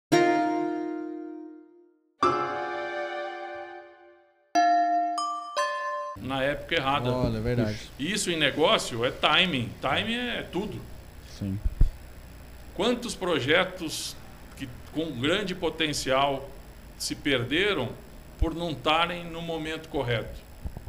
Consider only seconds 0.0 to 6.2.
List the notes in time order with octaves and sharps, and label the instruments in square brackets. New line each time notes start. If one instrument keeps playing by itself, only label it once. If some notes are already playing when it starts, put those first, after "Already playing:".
[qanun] D#4 F4 A#4 A#5
[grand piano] F4 G#4 [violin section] D5 F#5 G5 [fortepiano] D6 E6
[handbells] D#4 F5
D6
D5 C6 A6